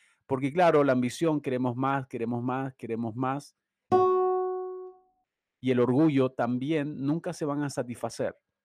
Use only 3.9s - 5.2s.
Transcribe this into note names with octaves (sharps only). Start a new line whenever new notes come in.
F#4